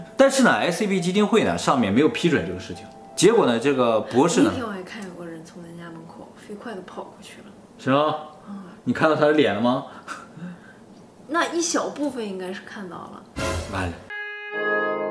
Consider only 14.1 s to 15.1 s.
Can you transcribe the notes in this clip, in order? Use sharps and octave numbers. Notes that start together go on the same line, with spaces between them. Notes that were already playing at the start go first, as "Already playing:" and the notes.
Already playing: G#4
F2 D#3 G#3 G#4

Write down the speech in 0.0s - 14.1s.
但是呢，SCP 基金会呢上面没有批准这个事情。结果呢，这个博士呢，那天我还看有个人从咱家门口飞快地跑过去了。是吗？你看到他的脸了吗？那一小部分应该是看到了。完了，